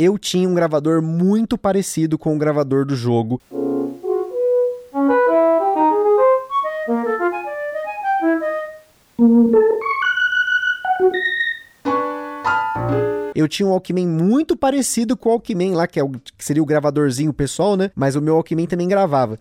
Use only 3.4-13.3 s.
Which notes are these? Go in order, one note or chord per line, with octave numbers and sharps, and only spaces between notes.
C3 B3 C#4 F4 G#4 A4
F4 F#4 G#4
B4
C#4
B4
E4
G4
D#4
G#4
G#4
C5
C#6
D#5
A#3
A4
F4
G#5
D5
D#5
G#5
G5
E4
D#5
A#3
A4
C#6
F#6
F#5
F#4
A#6
D4 B4 G#5 C#6
A5 B5 D#6 F6
A#1
D4 G#4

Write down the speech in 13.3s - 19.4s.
Eu tinha um Walkman muito parecido com o Walkman lá, que, é o, que seria o gravadorzinho pessoal, né? Mas o meu Walkman também gravava.